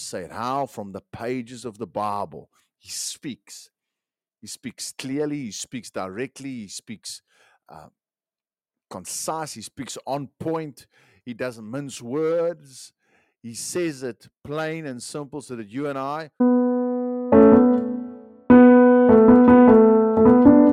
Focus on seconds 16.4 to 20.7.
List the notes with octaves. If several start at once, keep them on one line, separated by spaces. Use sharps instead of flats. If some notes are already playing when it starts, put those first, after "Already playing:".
Already playing: B3
A3 C#4
B3
B3
A3
B3
B3
A3
A3
B3
B3 D4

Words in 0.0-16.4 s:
say it. How? From the pages of the Bible, He speaks. He speaks clearly. He speaks directly. He speaks uh, concise. He speaks on point. He doesn't mince words. He says it plain and simple so that you and I,